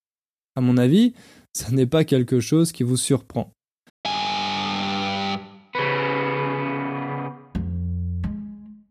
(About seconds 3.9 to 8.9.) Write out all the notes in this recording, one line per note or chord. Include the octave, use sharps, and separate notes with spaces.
G2 G#5
C#3 B3
F2
G#3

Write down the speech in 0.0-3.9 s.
À mon avis, ça n'est pas quelque chose qui vous surprend.